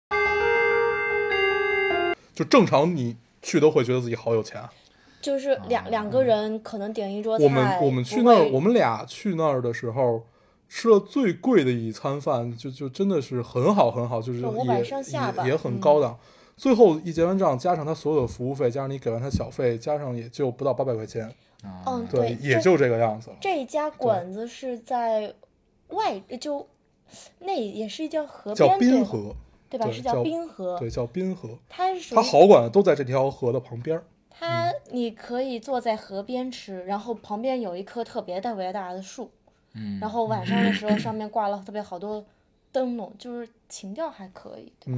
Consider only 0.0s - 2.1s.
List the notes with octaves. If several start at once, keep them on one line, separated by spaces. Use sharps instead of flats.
G#4 D6 G6 C7
G#4
A#4
G#4
A#4
A#4
G#4
G4 G#6 C7 F7
G#4
G4
F4